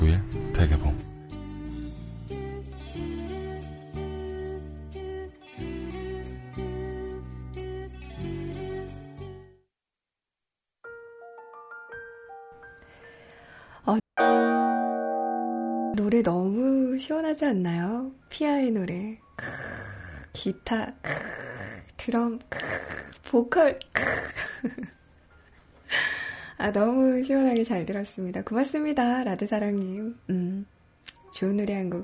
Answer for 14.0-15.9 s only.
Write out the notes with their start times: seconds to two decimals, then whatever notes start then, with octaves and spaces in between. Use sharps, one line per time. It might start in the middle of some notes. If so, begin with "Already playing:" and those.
14.17 A#3 E4 C#5 D#5 F#5 G5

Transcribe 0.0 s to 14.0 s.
9일 대개봉 아,